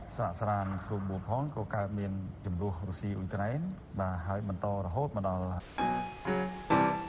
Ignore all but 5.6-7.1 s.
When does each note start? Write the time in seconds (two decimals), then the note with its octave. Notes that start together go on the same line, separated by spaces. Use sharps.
5.78 B2 F#3 G#5
6.25 C#3 F#3
6.70 C3 E3 G3 A5